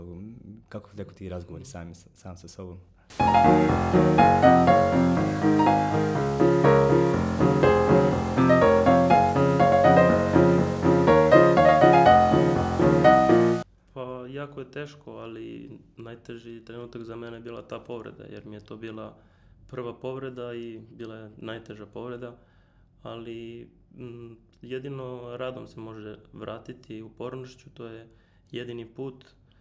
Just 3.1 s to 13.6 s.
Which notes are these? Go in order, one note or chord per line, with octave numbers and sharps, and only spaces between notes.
F1 G#5
A#5
F5 G#5
D#2 D#3 F#3
F1
D#2 D#3 F#3
F#1 F5 G#5
F2 C3 D#5 F#5
F#1 C#5 F5
F2 C3
G#1
G#2 D#3
A#5
G#1 F5 G#5
G#2 D#3
C#2
C#3 F3
C#2 A#4 C#5
C#3 F3
F1
D#2 C#3 F#3
F1 G#4 C5
D#2 C#3 F#3
F1
F2 C3
D#5
F1 A#4 C#5
F2 C3 C#5 F5
F#1 F5 G#5
F2 C#3
F#1 C#5 F5
C#5 F5
F2 C#3 D#5 F#5
C5 D#5
F#1
F2 C#3 F3
F#1
F2 C#3 F3
D#2 A#4 C#5
C#3 F3 C5 D#5
D#2 C#5 F5
D#5
C#5 F5
C#3 F3 D#5 F#5
F5 G#5
F1 D#5 F#5
D#2 C#3 F3
F1
D#2 C#3 F3
C2 D#5 F#5
A#2 F3